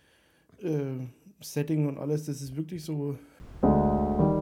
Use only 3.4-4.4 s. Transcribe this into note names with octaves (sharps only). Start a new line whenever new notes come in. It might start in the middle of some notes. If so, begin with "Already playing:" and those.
D2 D3 G#3
D#3 G3